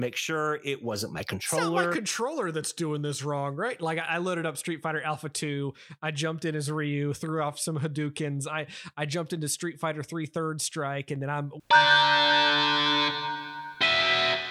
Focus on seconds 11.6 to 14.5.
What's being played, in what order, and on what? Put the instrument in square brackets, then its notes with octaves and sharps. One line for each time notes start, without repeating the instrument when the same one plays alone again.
[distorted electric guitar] D3 D5 [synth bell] A#5 F#6 G6
[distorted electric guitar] F#4 E5 [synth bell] B6 D#7 G7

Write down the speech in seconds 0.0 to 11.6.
make sure it wasn't my controller. It's my controller that's doing this wrong, right? Like I loaded up Street Fighter Alpha 2. I jumped in as Ryu, threw off some Hadoukens. I I jumped into Street Fighter 3 Third Strike, and then I'm